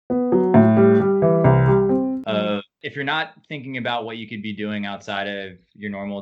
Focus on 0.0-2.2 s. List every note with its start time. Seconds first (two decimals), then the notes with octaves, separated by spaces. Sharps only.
0.10 B3
0.32 F#3
0.54 A2
0.77 G3
1.00 G3
1.22 E3
1.44 C2
1.67 G3
1.89 C4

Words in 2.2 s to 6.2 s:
Mhm. Of if you're not thinking about what you could be doing outside of your normal